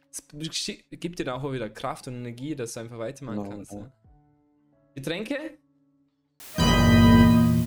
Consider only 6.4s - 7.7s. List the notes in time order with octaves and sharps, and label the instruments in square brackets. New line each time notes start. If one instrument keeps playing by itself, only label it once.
[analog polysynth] G1 B5 G6 [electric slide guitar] E2 A#2 [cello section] A#3 D#5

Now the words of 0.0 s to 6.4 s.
Es gibt dir auch wieder Kraft und Energie, dass du einfach weitermachen genau, kannst. Ja. Getränke?